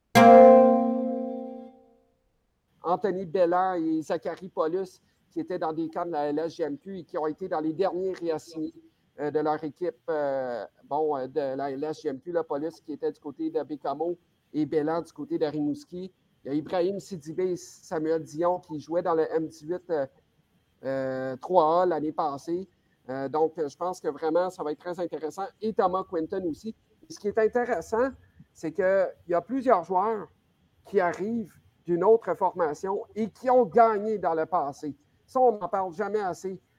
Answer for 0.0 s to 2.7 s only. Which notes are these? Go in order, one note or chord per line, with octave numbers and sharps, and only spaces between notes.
A#3 C4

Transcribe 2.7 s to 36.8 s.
Anthony Bellan et Zachary Paulus qui étaient dans des camps de la LSGMQ et qui ont été dans les derniers réassignés de leur équipe euh, bon, euh, de la LSGMQ, la police qui était du côté de Bécamo et Bellan du côté de Rimouski. Il y a Ibrahim Sidibé et Samuel Dion qui jouaient dans le M18 3A l'année passée. donc, je pense que vraiment, ça va être très intéressant. Et Thomas Quinton aussi. ce qui est intéressant, c'est qu'il y a plusieurs joueurs qui arrivent d'une autre formation et qui ont gagné dans le passé. Ça, on n'en parle jamais assez